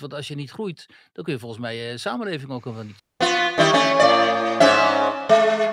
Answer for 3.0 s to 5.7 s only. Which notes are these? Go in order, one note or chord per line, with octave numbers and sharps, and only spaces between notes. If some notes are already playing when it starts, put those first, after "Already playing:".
B3 F4
D#3 G3 E4
A3 C#4
A2 D5
G#2 C#4 E5
G#3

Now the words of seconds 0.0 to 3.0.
Want als je niet groeit, dan kun je volgens mij je samenleving ook wel niet